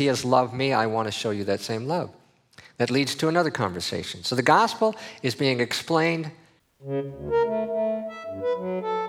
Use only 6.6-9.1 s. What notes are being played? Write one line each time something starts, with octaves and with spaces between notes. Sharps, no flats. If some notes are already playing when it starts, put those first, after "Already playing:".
C#3
D2
A#4
A3
A3
E5
G2
B4
F#3
A4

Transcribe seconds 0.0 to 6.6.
He has loved me, I want to show you that same love. That leads to another conversation. So the gospel is being explained